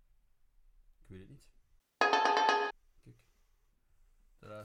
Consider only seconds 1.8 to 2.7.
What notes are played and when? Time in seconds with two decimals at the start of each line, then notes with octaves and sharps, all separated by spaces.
2.01 G#4
2.13 A4
2.25 G#4
2.37 A4
2.49 G#4